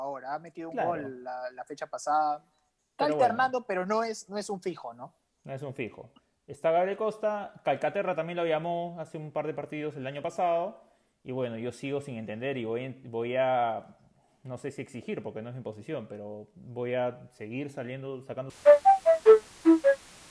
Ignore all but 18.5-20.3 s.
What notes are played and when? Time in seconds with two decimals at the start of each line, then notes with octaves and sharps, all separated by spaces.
18.66 D5
18.85 G5
19.06 E5
19.26 A4
19.65 E4
19.84 C#5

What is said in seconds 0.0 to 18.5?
ahora, ha metido un gol la, fecha pasada, está alternando, pero no es, no es un fijo, ¿no? No es un fijo. Está Gabriel Costa, Calcaterra también lo llamó hace un par de partidos el año pasado. Y bueno, yo sigo sin entender y voy, voy a, no sé si exigir porque no es mi posición, pero voy a seguir saliendo, sacando